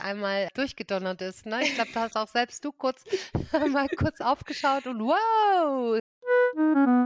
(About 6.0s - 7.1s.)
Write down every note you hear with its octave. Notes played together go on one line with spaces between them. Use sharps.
B4
D#4
C#4
B3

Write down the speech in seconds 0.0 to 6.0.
einmal durchgedonnert ist. Ne? Ich glaube, da hast auch selbst du kurz mal kurz aufgeschaut und wow.